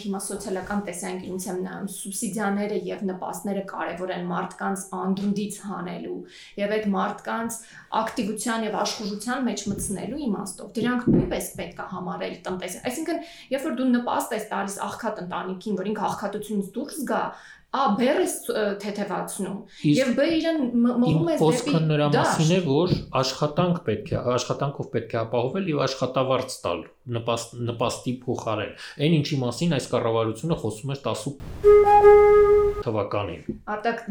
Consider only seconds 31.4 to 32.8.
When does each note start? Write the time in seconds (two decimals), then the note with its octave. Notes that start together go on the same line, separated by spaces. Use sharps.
31.64 G#4
31.85 G#5
32.02 G#4